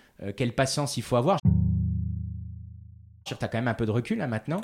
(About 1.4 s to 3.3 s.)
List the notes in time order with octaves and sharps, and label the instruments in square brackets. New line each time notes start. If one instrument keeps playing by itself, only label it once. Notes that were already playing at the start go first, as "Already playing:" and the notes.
[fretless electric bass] E2 A2 D#3 F#3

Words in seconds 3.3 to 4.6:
Tu as quand même un peu de recul là maintenant.